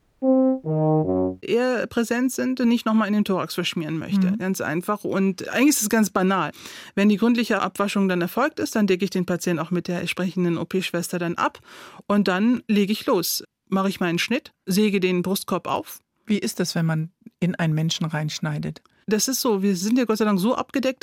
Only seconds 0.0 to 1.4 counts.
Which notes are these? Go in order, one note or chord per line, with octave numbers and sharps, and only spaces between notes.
C4
D#3
F#2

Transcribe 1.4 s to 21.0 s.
eher präsent sind, nicht nochmal in den Thorax verschmieren möchte. Mhm. Ganz einfach. Und eigentlich ist es ganz banal. Wenn die gründliche Abwaschung dann erfolgt ist, dann decke ich den Patienten auch mit der entsprechenden OP-Schwester dann ab und dann lege ich los. Mache ich meinen Schnitt, säge den Brustkorb auf, wie ist das, wenn man in einen Menschen reinschneidet? Das ist so. Wir sind ja Gott sei Dank so abgedeckt,